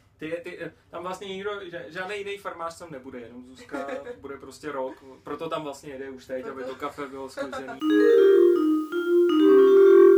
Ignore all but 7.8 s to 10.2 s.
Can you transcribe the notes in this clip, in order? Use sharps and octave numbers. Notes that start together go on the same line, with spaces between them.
D#4
G#4
A#4
G4
F4
D#4
F4
D#4
G4
C#4
F4
G4
F4
G4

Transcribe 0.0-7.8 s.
Ty, ty, tam vlastně nikdo, žádný jiný farmář tam nebude, jenom Zuzka bude prostě rok, proto tam vlastně jede už teď, aby to kafe bylo sklizený.